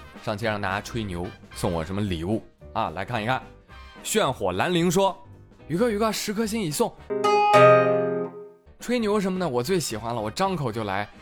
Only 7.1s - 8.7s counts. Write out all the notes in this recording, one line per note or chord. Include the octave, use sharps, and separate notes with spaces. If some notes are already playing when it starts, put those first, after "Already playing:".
Already playing: C3 G#3
G#4
C3 F3 G#3 D#5